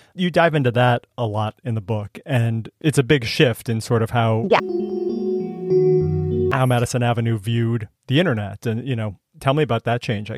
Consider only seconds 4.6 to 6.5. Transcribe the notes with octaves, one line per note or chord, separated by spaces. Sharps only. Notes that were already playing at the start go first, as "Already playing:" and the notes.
Already playing: G#3 F#4
F4
G#3
F#4
A#3 F#4
F3
D#3 F#4
F#2
A#3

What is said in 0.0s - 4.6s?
You dive into that a lot in the book and it's a big shift in sort of how yes.